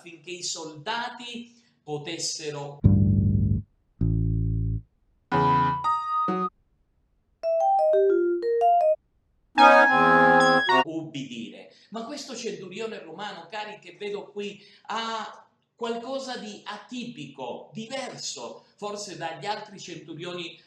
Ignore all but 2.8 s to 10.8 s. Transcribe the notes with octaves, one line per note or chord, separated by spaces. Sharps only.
A1 D2 G2 G3
A1
E2 C#3 B5
A#5 D#6
F#3
E5
G5
D#5
G4
F4
A#4
F5
D#5
B3 C#4 D#4 G#5
E2 C4
G#6
C3 F#4 A#5